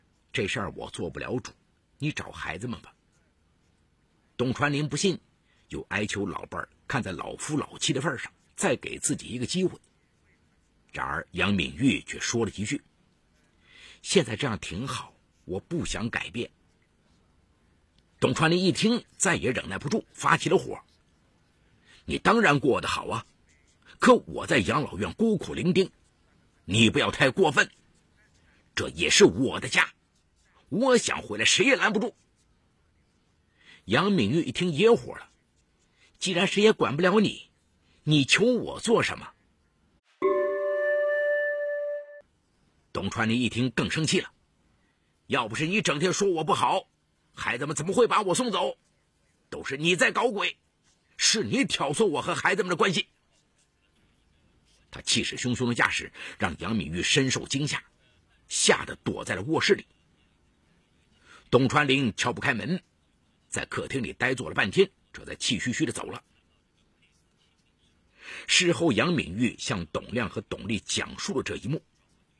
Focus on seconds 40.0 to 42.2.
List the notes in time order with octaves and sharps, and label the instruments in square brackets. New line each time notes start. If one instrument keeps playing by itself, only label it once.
[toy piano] F#4 G4 [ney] D5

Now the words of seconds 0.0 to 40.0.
：“这事儿我做不了主。”你找孩子们吧。董传林不信，又哀求老伴儿看在老夫老妻的份上，再给自己一个机会。然而杨敏玉却说了一句：“现在这样挺好，我不想改变。”董传林一听，再也忍耐不住，发起了火：“你当然过得好啊，可我在养老院孤苦伶仃，你不要太过分，这也是我的家。”我想回来，谁也拦不住。杨敏玉一听也火了，既然谁也管不了你，你求我做什么？